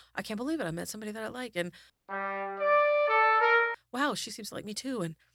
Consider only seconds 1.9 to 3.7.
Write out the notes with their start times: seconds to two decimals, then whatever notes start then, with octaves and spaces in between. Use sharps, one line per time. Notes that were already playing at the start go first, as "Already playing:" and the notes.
2.10 G3
2.60 D5
3.08 A4
3.41 A#4